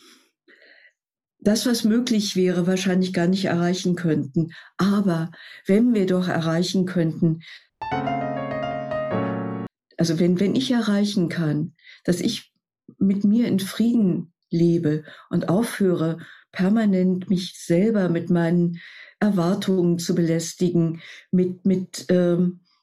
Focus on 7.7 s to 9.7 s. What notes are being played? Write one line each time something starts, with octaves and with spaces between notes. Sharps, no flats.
A5
C#3 A3 C4 F#5
F5
D#5
C#5
D#5
F5
D#5
D#5
A#2 F#3 A3 C#4 C#5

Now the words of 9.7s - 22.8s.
also wenn, wenn ich erreichen kann, dass ich mit mir in Frieden lebe und aufhöre, permanent mich selber mit meinen Erwartungen zu belästigen, mit, mit, ähm,